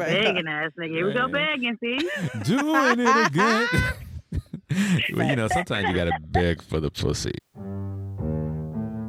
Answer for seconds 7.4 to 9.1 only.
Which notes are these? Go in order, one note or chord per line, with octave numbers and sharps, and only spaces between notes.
G2
D#2
A2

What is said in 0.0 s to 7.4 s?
Begging ass nigga. Here we go begging, see? Doing it again. well, you know, sometimes you gotta beg for the pussy.